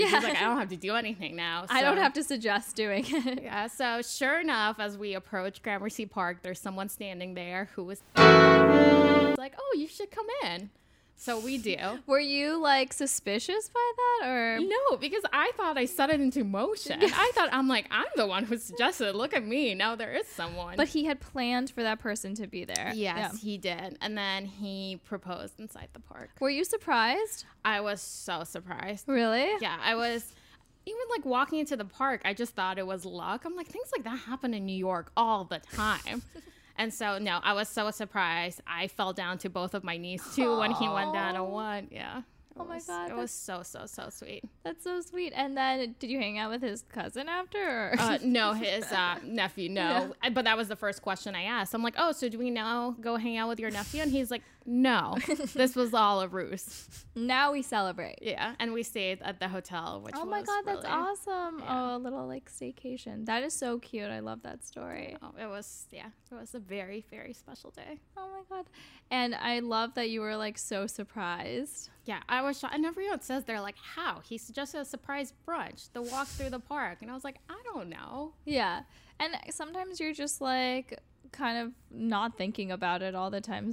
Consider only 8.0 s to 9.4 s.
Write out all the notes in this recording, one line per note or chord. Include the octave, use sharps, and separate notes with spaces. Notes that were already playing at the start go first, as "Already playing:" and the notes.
F#2 E3 A3 E4 F#4
D4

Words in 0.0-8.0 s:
He's like, I don't have to do anything now. I don't have to suggest doing it. yeah, so sure enough, as we approach Gramercy Park, there's someone standing there who was